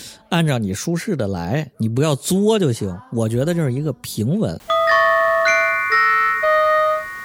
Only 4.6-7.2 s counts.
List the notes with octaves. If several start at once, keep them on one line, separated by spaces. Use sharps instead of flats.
E5 D#6
C#6 A6 A#6
F#6 C7 D7
A4 A#6
D#5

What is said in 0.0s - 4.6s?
按照你舒适的来，你不要作就行。我觉得就是一个平稳。